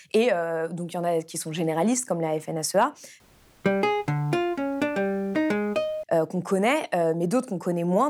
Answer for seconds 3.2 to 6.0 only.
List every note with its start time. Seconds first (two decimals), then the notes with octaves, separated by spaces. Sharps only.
3.66 G3
3.83 G#4
4.08 D3
4.33 F4
4.57 C#4
4.82 D4
4.96 G3
5.36 D#4
5.50 G#3
5.76 D#5